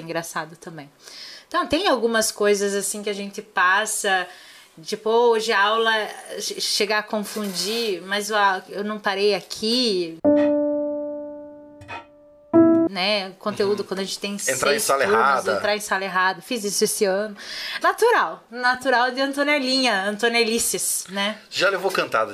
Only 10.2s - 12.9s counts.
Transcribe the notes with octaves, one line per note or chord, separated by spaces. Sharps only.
D4
E4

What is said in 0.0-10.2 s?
engraçado também. Então, tem algumas coisas assim que a gente passa Tipo, hoje a aula chegar a confundir, mas eu não parei aqui,